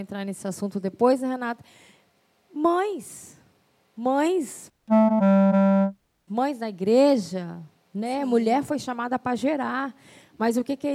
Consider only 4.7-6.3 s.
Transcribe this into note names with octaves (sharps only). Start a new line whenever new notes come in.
A3
A3
G3
G3